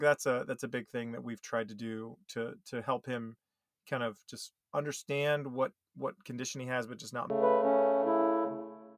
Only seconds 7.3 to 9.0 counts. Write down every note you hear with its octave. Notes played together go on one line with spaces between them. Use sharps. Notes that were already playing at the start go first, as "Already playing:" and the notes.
Already playing: C#3 A3
B4
C#4
E4